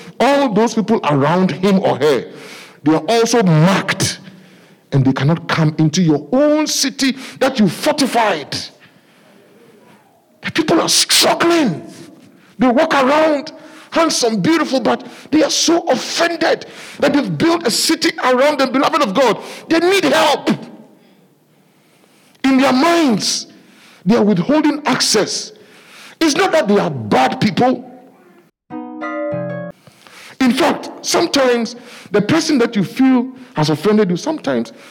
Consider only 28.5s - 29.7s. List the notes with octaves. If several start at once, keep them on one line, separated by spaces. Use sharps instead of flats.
B3 D#4
D5 F5 C6 D#6 F6 B6
C3 F3 G#4
C#5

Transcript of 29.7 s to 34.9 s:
In fact, sometimes the person that you feel has offended you, sometimes